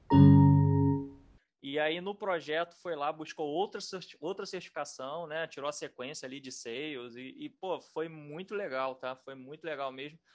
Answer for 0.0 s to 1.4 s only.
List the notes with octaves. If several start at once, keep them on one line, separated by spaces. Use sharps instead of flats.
G2 D3 C#4 G#4 A#5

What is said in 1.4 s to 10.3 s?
e aí no projeto foi lá, buscou outra, outra certificação, né? Tirou a sequência ali de sales e, e pô, foi muito legal, tá? Foi muito legal mesmo.